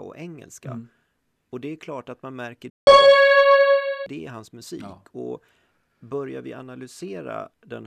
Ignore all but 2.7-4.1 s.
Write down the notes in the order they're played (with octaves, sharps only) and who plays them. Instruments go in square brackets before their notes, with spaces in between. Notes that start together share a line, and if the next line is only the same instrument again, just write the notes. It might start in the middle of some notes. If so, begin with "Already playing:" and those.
[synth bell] C#5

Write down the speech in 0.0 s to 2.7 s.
och engelska. Mm. Och det är klart att man märker